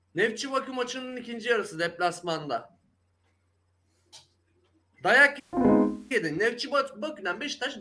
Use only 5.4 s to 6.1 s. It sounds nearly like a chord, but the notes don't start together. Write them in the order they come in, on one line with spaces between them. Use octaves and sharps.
F4 C4 B3 G#3 D#4